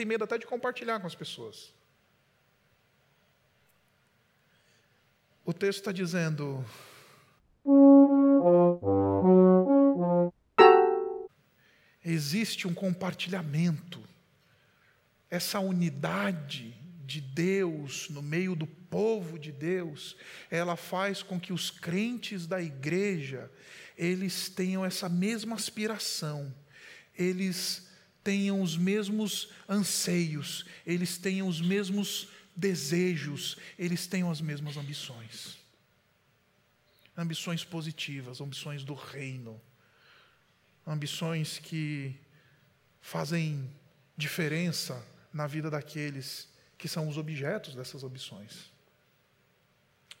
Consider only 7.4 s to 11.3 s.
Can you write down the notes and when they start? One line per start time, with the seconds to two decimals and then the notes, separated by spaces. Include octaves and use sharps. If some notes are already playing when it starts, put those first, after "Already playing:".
7.66 C#4
8.07 C#4
8.40 F3
8.83 G2
9.22 F#3
9.66 C#4
9.96 F3
10.58 F#4 G4 A4 A#5 E6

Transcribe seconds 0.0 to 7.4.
tem medo até de compartilhar com as pessoas. O texto está dizendo: